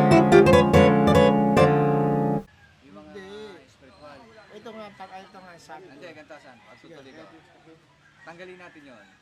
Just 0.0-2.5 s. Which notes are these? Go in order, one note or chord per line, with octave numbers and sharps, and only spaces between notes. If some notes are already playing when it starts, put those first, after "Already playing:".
Already playing: D3 F3 G#3 C#4
E4 F#4
F4 G4
C5
B4 C#5
D3 F3 G#3 C#4 B4 C#5
D5
B4 C#5
D3 F3 G#3 C#4 C5 D5